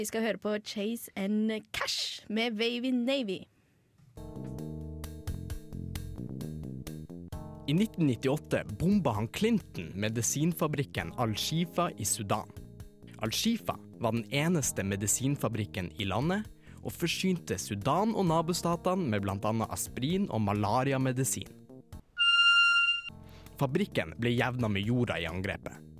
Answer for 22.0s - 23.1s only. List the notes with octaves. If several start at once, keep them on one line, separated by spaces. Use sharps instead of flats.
F6 F7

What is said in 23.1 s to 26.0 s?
Fabrikken ble jevna med jorda i angrepet,